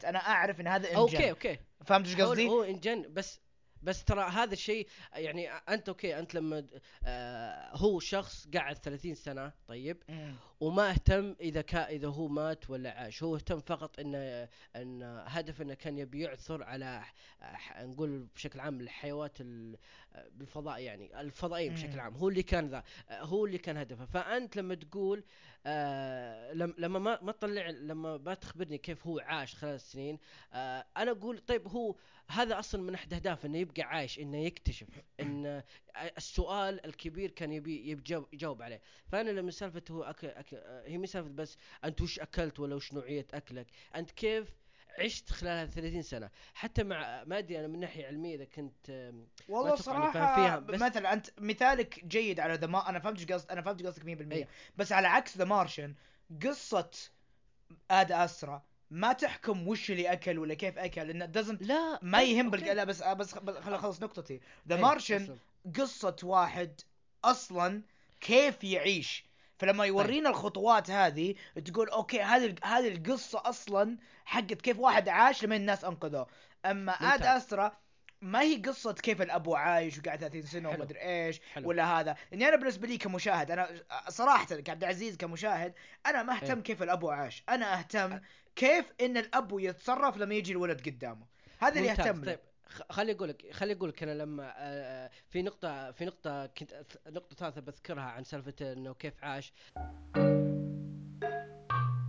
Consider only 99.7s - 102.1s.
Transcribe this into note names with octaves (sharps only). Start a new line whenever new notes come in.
D2
D3 G3 D4 A#4 C#5
G#4 F5
B2 C#6 D6 G6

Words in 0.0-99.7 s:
أنا أعرف إن هذا إنجن. okay okay. فهمت إيش قصدي؟ هو إنجن بس بس ترى هذا الشيء يعني أنت okay أنت لما آه هو شخص قعد 30 سنة طيب وما اهتم إذا كا إذا هو مات ولا عاش هو اهتم فقط انه إن هدف إنه كان يبي يعثر على نقول بشكل عام الحيوات ال- بالفضاء يعني الفضائيين. بشكل عام هو اللي كان ذا هو اللي كان هدفه فأنت لما تقول آه لم- لما ما ما تطلع لما ما تخبرني كيف هو عاش خلال السنين آه أنا أقول طيب هو هذا أصلا من أحد اهدافه إنه يبقى عايش إنه يكتشف إن آه، السؤال الكبير كان يبي يجاوب- عليه. فأنا لما سالفة هو أكل أكل آه، هي مو سالفة بس أنت وش أكلت ولا وش نوعية أكلك؟ أنت كيف عشت خلال هذه 30 سنة؟ حتى مع ما أدري أنا من ناحية علمية إذا كنت آم، والله صراحة فيها، بس- مثلا أنت مثالك جيد على ذا ما أنا فهمت قصد أنا فهمت قصدك 100% إيه. بس على عكس The Martian قصة Ad Astra ما تحكم وش اللي أكل ولا كيف أكل لأن doesn't لا ما يهم. بالق... لا بس بس خل اخلص نقطتي ذا إيه، Martian. قصة واحد أصلا كيف يعيش فلما يورينا الخطوات هذه تقول okay هذه هذه القصة أصلا حقت كيف واحد عاش لما الناس أنقذوه أما آد. أسترا ما هي قصة كيف الأبو عايش وقاعد 30 سنة وما. ادري إيش حلو. ولا هذا اني أنا بالنسبة لي كمشاهد أنا صراحة كعبد العزيز كمشاهد أنا ما أهتم إيه. كيف الأبو عاش أنا أهتم كيف إن الابو يتصرف لما يجي الولد قدامه؟ هذا اللي. اهتم له. طيب خلي أقول لك خلي أقول لك أنا لما آه، في نقطة في نقطة كنت نقطة ثالثة بذكرها عن سالفة إنه كيف عاش.